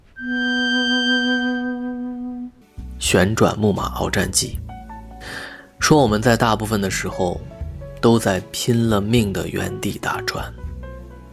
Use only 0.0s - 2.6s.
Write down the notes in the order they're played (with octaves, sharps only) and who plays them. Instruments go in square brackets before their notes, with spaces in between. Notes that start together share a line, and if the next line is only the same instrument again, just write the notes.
[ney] B3 [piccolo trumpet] G6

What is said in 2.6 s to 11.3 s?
《旋转木马鏖战记》，说我们在大部分的时候都在拼了命的原地打转。